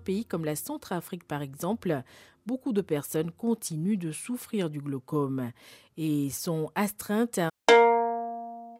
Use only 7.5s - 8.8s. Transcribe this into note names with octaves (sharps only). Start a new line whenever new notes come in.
A#3